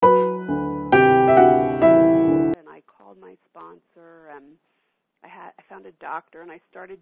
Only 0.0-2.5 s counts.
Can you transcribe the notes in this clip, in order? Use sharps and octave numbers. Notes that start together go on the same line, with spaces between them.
F#3 B4 B5
D2
C3 G4 G5
E5
D2 F#4 F#5
F#3 E4 E5
D2